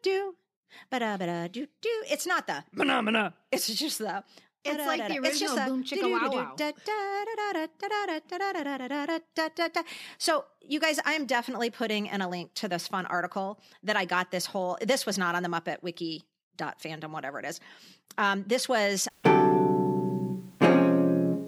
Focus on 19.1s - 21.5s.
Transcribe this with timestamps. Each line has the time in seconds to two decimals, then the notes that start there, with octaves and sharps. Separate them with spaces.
19.25 C2 D3 F#3 G4 A4
20.62 C3 F3 G#3 C4 C#4